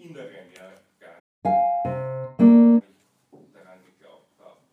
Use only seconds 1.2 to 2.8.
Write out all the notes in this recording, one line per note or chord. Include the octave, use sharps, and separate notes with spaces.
F5 G#5
C3
A3 A#3 D4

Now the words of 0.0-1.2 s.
Inneren ja gar